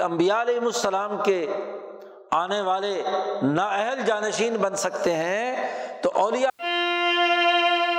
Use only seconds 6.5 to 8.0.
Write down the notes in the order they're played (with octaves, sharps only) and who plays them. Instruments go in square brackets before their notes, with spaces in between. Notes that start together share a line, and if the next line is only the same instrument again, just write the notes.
[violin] F4